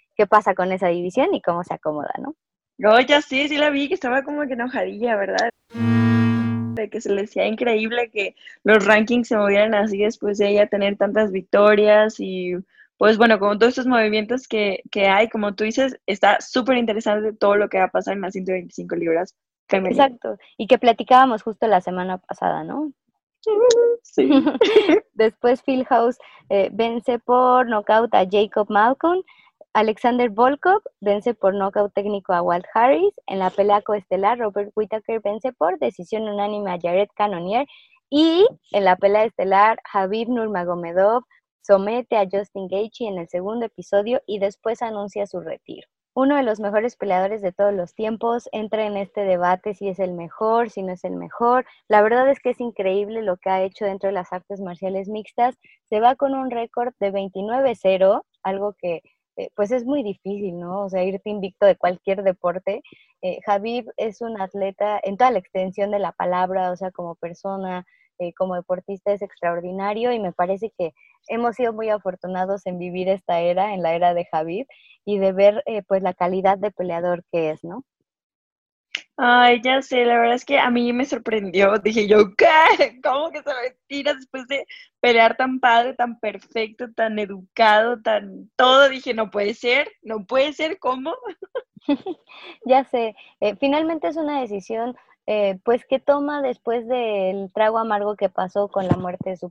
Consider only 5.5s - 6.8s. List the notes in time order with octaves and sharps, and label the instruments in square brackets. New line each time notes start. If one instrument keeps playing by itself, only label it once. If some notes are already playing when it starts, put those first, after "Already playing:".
[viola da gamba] A2 A#3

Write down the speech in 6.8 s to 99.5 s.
De que se le decía increíble que los rankings se movieran así después de ella tener tantas victorias y pues bueno, con todos estos movimientos que, que hay, como tú dices, está súper interesante todo lo que va a pasar en las 125 libras femenil. Exacto, y que platicábamos justo la semana pasada, ¿no? Sí. Después Phil House eh, vence por nocaut a Jacob Malcolm. Alexander Volkov vence por nocaut técnico a Walt Harris. En la pelea coestelar, Robert Whittaker vence por decisión unánime a Jared Cannonier. Y en la pelea estelar, Javib Nurmagomedov somete a Justin Gaethje en el segundo episodio y después anuncia su retiro. Uno de los mejores peleadores de todos los tiempos entra en este debate si es el mejor, si no es el mejor. La verdad es que es increíble lo que ha hecho dentro de las artes marciales mixtas. Se va con un récord de 29-0, algo que eh, pues es muy difícil, ¿no? O sea, irte invicto de cualquier deporte. Eh, Javib es un atleta en toda la extensión de la palabra, o sea, como persona, eh, como deportista es extraordinario y me parece que hemos sido muy afortunados en vivir esta era, en la era de Javid, y de ver eh, pues la calidad de peleador que es, ¿no? Ay, ya sé, la verdad es que a mí me sorprendió. Dije yo, ¿qué? ¿Cómo que se retira después de pelear tan padre, tan perfecto, tan educado, tan todo? Dije, no puede ser, no puede ser, ¿cómo? ya sé, eh, finalmente es una decisión eh, pues que toma después del trago amargo que pasó con la muerte de su